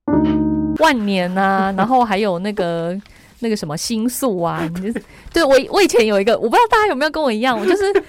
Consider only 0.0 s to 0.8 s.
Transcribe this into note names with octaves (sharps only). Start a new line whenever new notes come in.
D4
D2 D#4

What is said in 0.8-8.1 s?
万年啊，然后还有那个。那个什么新宿啊，你就是对我我以前有一个，我不知道大家有没有跟我一样，我就是